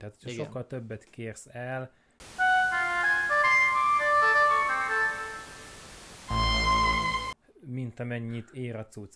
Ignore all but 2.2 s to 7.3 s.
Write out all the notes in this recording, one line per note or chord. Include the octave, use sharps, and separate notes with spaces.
F#5
F4
G#5
D5
C6
D6
D5
A4
D5
C#6
C4
A4
A1 C6